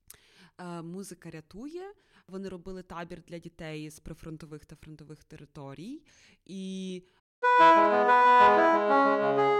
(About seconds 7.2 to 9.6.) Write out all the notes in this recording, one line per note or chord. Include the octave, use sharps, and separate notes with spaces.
B4
E4
G#3
B3
B4
B3
G#3
E4
G#3
C#4
G#3
C#3
G#4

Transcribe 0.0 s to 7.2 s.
Е, музика рятує. Вони робили табір для дітей з прифронтових та фронтових територій, і